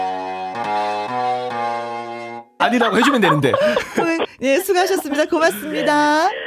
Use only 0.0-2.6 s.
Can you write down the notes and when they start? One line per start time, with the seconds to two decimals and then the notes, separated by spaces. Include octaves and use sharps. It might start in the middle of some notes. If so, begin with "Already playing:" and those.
Already playing: F#2
0.55 A#2
0.64 G#2
1.08 B2
1.50 A#2